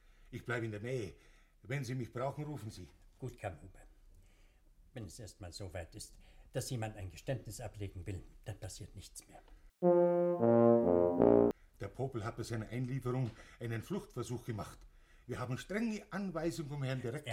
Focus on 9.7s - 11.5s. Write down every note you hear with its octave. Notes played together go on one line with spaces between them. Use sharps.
F3
A#2
F2
A#1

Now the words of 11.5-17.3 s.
Der Popel hat bei seiner Einlieferung einen Fluchtversuch gemacht. Wir haben strenge Anweisungen vom Herrn Direktor.